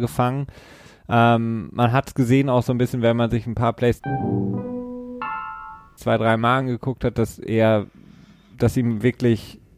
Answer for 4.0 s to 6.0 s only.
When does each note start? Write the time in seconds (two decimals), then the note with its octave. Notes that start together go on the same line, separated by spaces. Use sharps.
4.04 C2 C#3 G5
4.20 G2 A#2
4.53 B3 B4
5.22 A5 C6 C#6 E6 F6